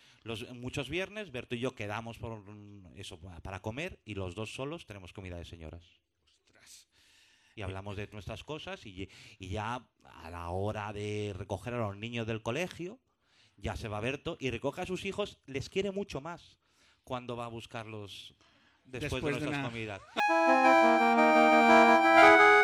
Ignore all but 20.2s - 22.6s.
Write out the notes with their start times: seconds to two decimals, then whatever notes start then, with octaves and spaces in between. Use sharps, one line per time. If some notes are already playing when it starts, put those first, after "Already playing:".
Already playing: G#5
20.29 E4
20.47 C4
20.64 E4 G5
20.83 A#3
21.00 A#3
21.17 D#4 G5
21.35 A#3
21.51 A#3
21.69 E4
21.87 E4
22.04 E4
22.17 F5
22.22 G#4 F#5
22.39 G#4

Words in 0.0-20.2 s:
los, muchos viernes, Berto y yo quedamos por mm, eso para comer y los dos solos tenemos comida de señoras. Y hablamos de nuestras cosas y, y ya a la hora de recoger a los niños del colegio, ya se va Berto y recoge a sus hijos, les quiere mucho más cuando va a buscarlos después, Después de de nuestras una- comidas.